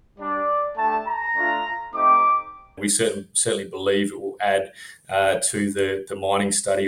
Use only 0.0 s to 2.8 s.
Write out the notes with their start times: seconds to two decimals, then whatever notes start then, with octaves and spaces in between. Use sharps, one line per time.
0.19 G3 D4 G4 D5
0.77 A3 D4 G4 A5
1.07 A#5
1.36 A3 D4 F4
1.94 A3 C4 D#4 G4 D6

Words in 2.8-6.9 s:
we certainly certainly believe it will add uh, to the, the mining study